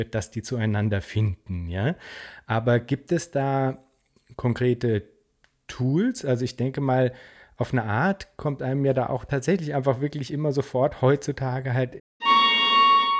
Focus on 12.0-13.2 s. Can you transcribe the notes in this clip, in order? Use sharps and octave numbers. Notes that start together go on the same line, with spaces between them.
A#5 C#6